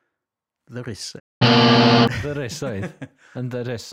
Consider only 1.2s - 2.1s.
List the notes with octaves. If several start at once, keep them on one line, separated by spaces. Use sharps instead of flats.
B2 A#3